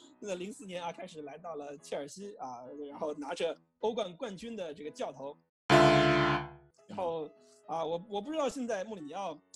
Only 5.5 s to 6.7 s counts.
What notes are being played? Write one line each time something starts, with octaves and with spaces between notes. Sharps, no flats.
C#2 D3 F4 E5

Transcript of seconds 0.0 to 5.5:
那零四年啊开始来到了切尔西啊，然后拿着欧冠冠军的这个教头，